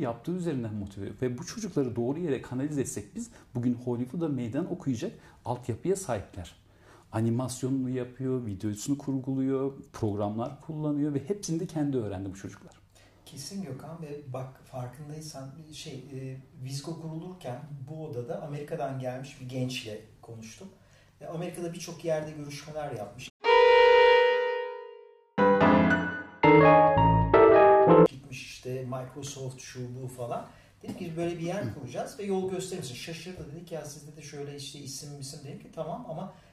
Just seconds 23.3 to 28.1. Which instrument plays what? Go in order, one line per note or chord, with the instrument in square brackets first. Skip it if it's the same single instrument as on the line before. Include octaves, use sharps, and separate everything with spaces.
[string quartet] G#4 A#4 B4
[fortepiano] G2 B4
F2 G#2 D4 E5 B5
F#6
[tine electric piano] D#3 D4 A4 A5 A#5 C7
C#5 D#5 G#5
A1 A#5
E4 G4 A4 A#4 D5 E5
G4 D#5 G#5
E3 F3 D#4 F4 A4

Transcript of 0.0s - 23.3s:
Yaptığı üzerinden motive oluyor. Ve bu çocukları doğru yere kanalize etsek biz bugün Hollywood'a meydan okuyacak altyapıya sahipler. Animasyonunu yapıyor, videosunu kurguluyor, programlar kullanıyor ve hepsini de kendi öğrendi bu çocuklar. Kesin Gökhan ve bak farkındaysan şey e, Vizgo kurulurken bu odada Amerika'dan gelmiş bir gençle konuştum. E, Amerika'da birçok yerde görüşmeler yapmış.